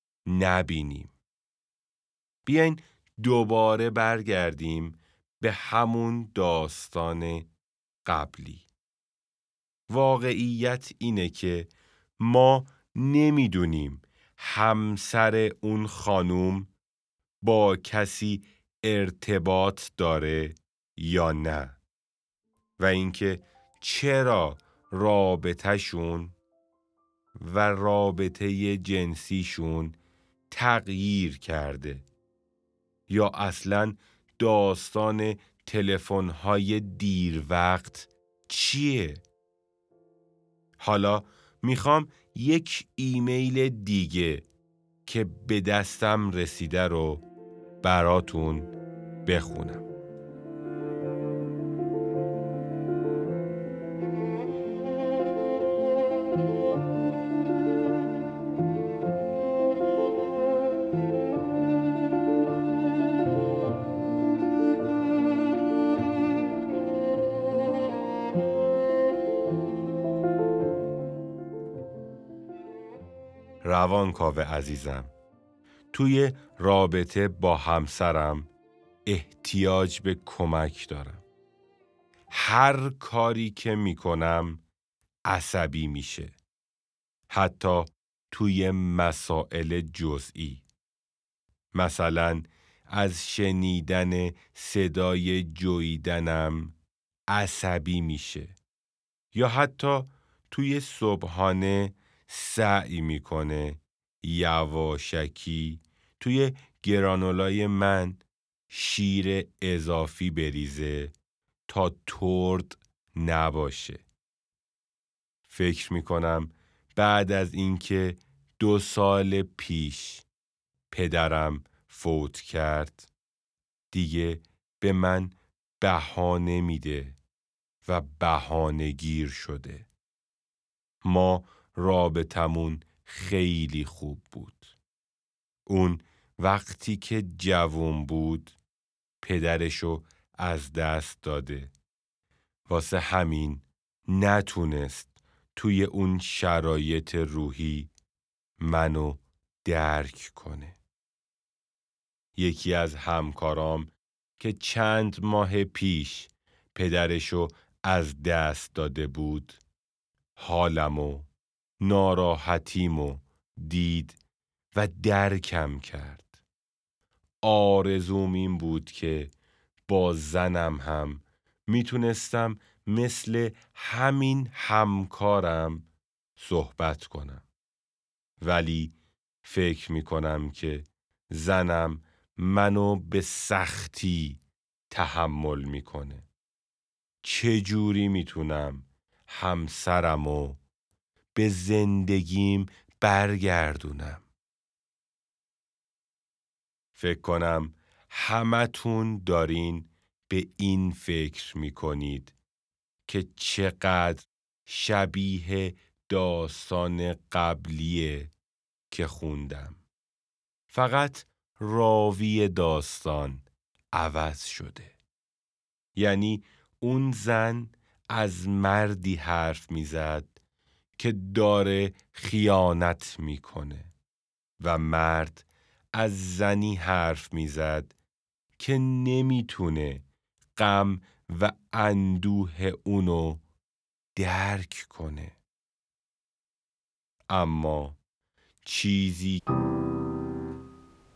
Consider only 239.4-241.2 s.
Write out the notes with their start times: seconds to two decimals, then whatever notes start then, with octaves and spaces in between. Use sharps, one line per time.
239.47 E2 C3 G3 G4 D#6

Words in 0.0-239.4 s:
نبینیم. بیاین دوباره برگردیم به همون داستان قبلی. واقعیت اینه که ما نمی‌دونیم همسر اون خانوم با کسی ارتباط داره یا نه و اینکه چرا رابطهشون و رابطه جنسیشون تغییر کرده یا اصلا داستان تلفن‌های دیر وقت چیه؟ حالا می‌خوام یک ایمیل دیگه که به دستم رسیده رو براتون بخونم. روانکاو عزیزم. توی رابطه با همسرم احتیاج به کمک دارم. هر کاری که می‌کنم عصبی میشه. حتی توی مسائل جزئی. مثلا از شنیدن صدای جویدنم عصبی میشه. یا حتی توی صبحانه سعی می‌کنه یواشکی توی گرانولای من شیر اضافی بریزه تا ترد نباشه. فکر می‌کنم بعد از اینکه دو سال پیش پدرم فوت کرد دیگه به من بهانه میده و بهانه گیر شده. ما رابطمون خیلی خوب بود. اون وقتی که جوون بود پدرشو از دست داده. واسه همین نتونست توی اون شرایط روحی منو درک کنه. یکی از همکارام که چند ماه پیش پدرشو از دست داده بود حالمو ناراحتیمو دید و درکم کرد. آرزوم این بود که با زنم هم می‌تونستم مثل همین همکارم صحبت کنم. ولی فکر می‌کنم که زنم منو به سختی تحمل می‌کنه. چجوری می‌تونم همسرمو به زندگیم برگردونم. فکر کنم همتون دارین به این فکر می‌کنید که چقدر شبیه داستان قبلیه که خوندم. فقط راوی داستان عوض شده. یعنی اون زن از مردی حرف می‌زد که داره خیانت می‌کنه و مرد از زنی حرف می‌زد که نمی‌تونه غم و اندوه اونو درک کنه. اما چیزی